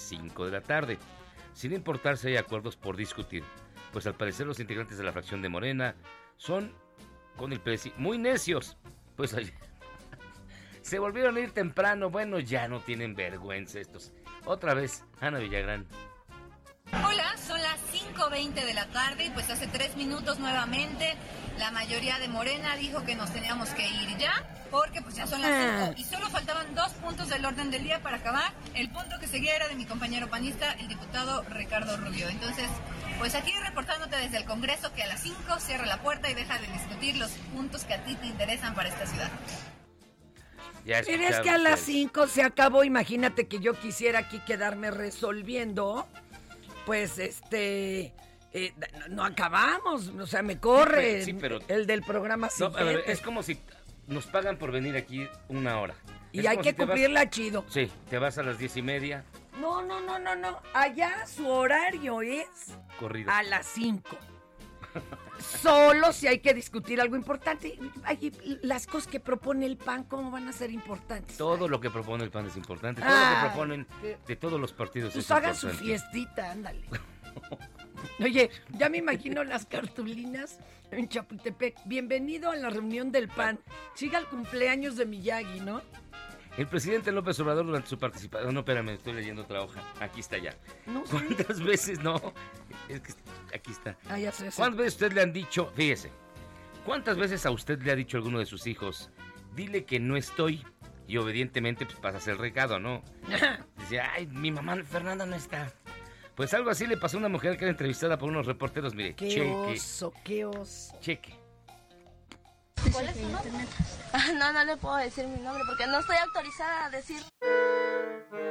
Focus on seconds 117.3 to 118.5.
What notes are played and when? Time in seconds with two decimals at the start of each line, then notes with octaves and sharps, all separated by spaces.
117.42 D#3 A3 B4
118.31 D#3 G#3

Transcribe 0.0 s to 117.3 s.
5 de la tarde, sin importar si hay acuerdos por discutir, pues al parecer los integrantes de la fracción de Morena son, con el presi, muy necios. Pues ayer se volvieron a ir temprano, bueno, ya no tienen vergüenza estos. Otra vez, Ana Villagrán. Hola, son las 5.20 de la tarde y pues hace tres minutos nuevamente La mayoría de Morena dijo que nos teníamos que ir ya, porque pues ya son las Ah. 5 y solo faltaban dos puntos del orden del día para acabar. El punto que seguía era de mi compañero panista, el diputado Ricardo Rubio. Entonces, pues aquí reportándote desde el Congreso que a las 5 cierra la puerta y deja de discutir los puntos que a ti te interesan para esta ciudad. Ya Pero es que a las ustedes. 5 se acabó. Imagínate que yo quisiera aquí quedarme resolviendo. Pues este. eh, no, acabamos. O sea, me corre Sí, pero- el del programa No, a ver, siguiente. es como si nos pagan por venir aquí una hora. Y Es hay que si vas- cumplirla chido. Sí, te vas a las diez y media, No, no, no, no, no. Allá su horario es corrido. a las 5. Solo si hay que discutir algo importante. Las cosas que propone el PAN, ¿cómo van a ser importantes? Todo lo que propone el PAN es importante. Todo lo que proponen qué- de todos los partidos Pues es hagan su importante. fiestita, ándale. Oye, ya me imagino las cartulinas en Chapultepec. Bienvenido a la reunión del PAN. Siga el cumpleaños de Miyagi, ¿no? El presidente López Obrador durante su participación... No, espérame, estoy leyendo otra hoja. Aquí está ya. No sé. ¿Cuántas veces no? Es que aquí está. Ah, ya sé. ¿Cuántas veces usted le han dicho, fíjese, cuántas veces a usted le ha dicho alguno de sus hijos, dile que no estoy? Y obedientemente pues pasas el recado, ¿no? Dice, ay, mi mamá Fernanda no está. Pues algo así le pasó a una mujer que era entrevistada por unos reporteros, mire, Qué cheque, oso, qué oso. cheque. ¿Cuál es tu nombre? No, no le puedo decir mi nombre porque no estoy autorizada a decir